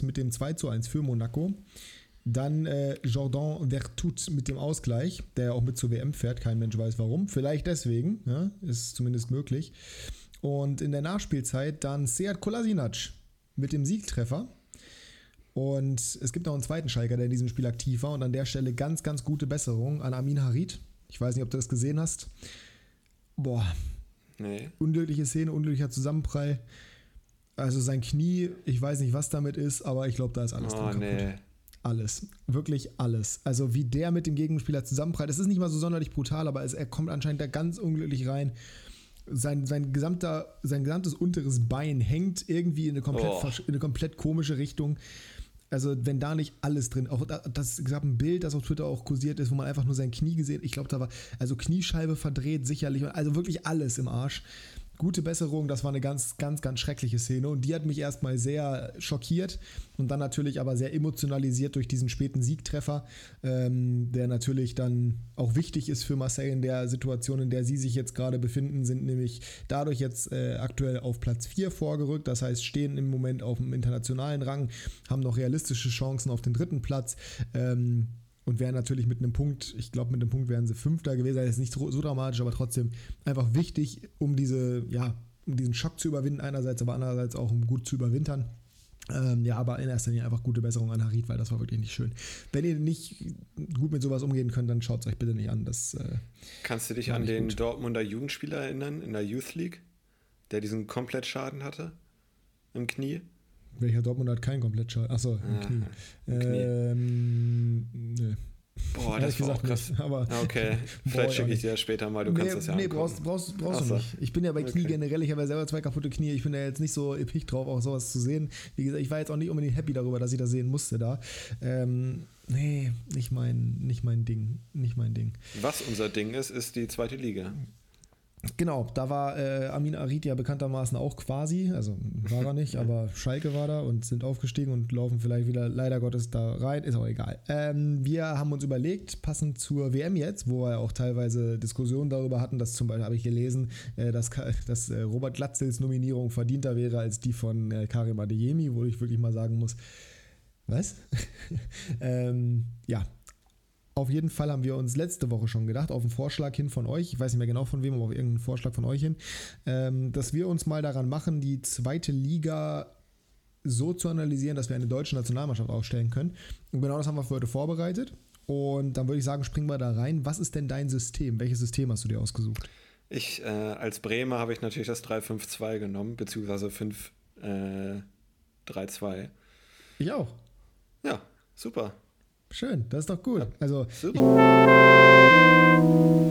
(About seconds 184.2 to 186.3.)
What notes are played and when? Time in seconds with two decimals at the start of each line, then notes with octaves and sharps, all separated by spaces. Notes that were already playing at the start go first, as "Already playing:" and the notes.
Already playing: C3 F#3 A3 C4
184.37 A4
184.68 C5
185.29 E3 B3 D#4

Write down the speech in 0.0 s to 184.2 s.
mit dem 2 zu 1 für Monaco. Dann äh, Jordan Vertut mit dem Ausgleich, der ja auch mit zur WM fährt. Kein Mensch weiß warum. Vielleicht deswegen, ja, ist zumindest möglich. Und in der Nachspielzeit dann Seat Kolasinac mit dem Siegtreffer. Und es gibt noch einen zweiten Schalker, der in diesem Spiel aktiv war. Und an der Stelle ganz, ganz gute Besserung an Amin Harid. Ich weiß nicht, ob du das gesehen hast. Boah. Nee. Unglückliche Szene, unglücklicher Zusammenprall. Also sein Knie, ich weiß nicht, was damit ist, aber ich glaube, da ist alles Oh, dran kaputt. nee. Alles. Wirklich alles. Also wie der mit dem Gegenspieler zusammenprallt. Es ist nicht mal so sonderlich brutal, aber es, er kommt anscheinend da ganz unglücklich rein. Sein, sein, gesamter, sein gesamtes unteres Bein hängt irgendwie in eine komplett, Oh. in eine komplett komische Richtung. Also wenn da nicht alles drin, auch da, das gab ein Bild, das auf Twitter auch kursiert ist, wo man einfach nur sein Knie gesehen, ich glaube, da war also Kniescheibe verdreht sicherlich, also wirklich alles im Arsch. Gute Besserung, das war eine ganz, ganz, ganz schreckliche Szene. Und die hat mich erstmal sehr schockiert und dann natürlich aber sehr emotionalisiert durch diesen späten Siegtreffer, ähm, der natürlich dann auch wichtig ist für Marseille in der Situation, in der sie sich jetzt gerade befinden, sind nämlich dadurch jetzt äh, aktuell auf Platz 4 vorgerückt, das heißt stehen im Moment auf dem internationalen Rang, haben noch realistische Chancen auf den dritten Platz. Ähm, und wären natürlich mit einem Punkt, ich glaube, mit einem Punkt wären sie Fünfter gewesen. Das ist nicht so, so dramatisch, aber trotzdem einfach wichtig, um diese, ja, um diesen Schock zu überwinden, einerseits, aber andererseits auch um gut zu überwintern. Ähm, ja, aber in erster Linie einfach gute Besserung an Harit, weil das war wirklich nicht schön. Wenn ihr nicht gut mit sowas umgehen könnt, dann schaut es euch bitte nicht an. Das, äh, Kannst du dich an den gut. Dortmunder Jugendspieler erinnern in der Youth League, der diesen Komplettschaden hatte im Knie? Welcher Dortmund hat keinen Komplettschaden? Achso, im Ah, Knie. im Knie. Ähm, nö. Boah, das war auch gesagt krass. nicht, aber- Ah, okay, vielleicht ich schicke ich dir später mal, du kannst das ja nee, angucken. brauchst, brauchst, brauchst du nicht. Ich bin ja bei Knie Okay. generell, ich habe ja selber zwei kaputte Knie. Ich bin ja jetzt nicht so episch drauf, auch sowas zu sehen. Wie gesagt, ich war jetzt auch nicht unbedingt happy darüber, dass ich das sehen musste da. Ähm, nee, nicht mein, nicht mein Ding. Nicht mein Ding. Was unser Ding ist, ist die zweite Liga. Genau, da war äh, Amin Arid ja bekanntermaßen auch quasi, also war er nicht, aber Schalke war da und sind aufgestiegen und laufen vielleicht wieder leider Gottes da rein, ist auch egal. Ähm, wir haben uns überlegt, passend zur WM jetzt, wo wir ja auch teilweise Diskussionen darüber hatten, dass zum Beispiel habe ich gelesen, äh, dass, dass äh, Robert Glatzels Nominierung verdienter wäre als die von äh, Karim Adeyemi, wo ich wirklich mal sagen muss, was? ähm, ja, auf jeden Fall haben wir uns letzte Woche schon gedacht, auf einen Vorschlag hin von euch, ich weiß nicht mehr genau von wem, aber auf irgendeinen Vorschlag von euch hin, ähm, dass wir uns mal daran machen, die zweite Liga so zu analysieren, dass wir eine deutsche Nationalmannschaft aufstellen können. Und genau das haben wir für heute vorbereitet. Und dann würde ich sagen, springen wir da rein. Was ist denn dein System? Welches System hast du dir ausgesucht? Ich, äh, als Bremer habe ich natürlich das 3-5-2 genommen, beziehungsweise 5-3-2. Ich auch. ja, super. Schön, das ist doch gut. Also Super.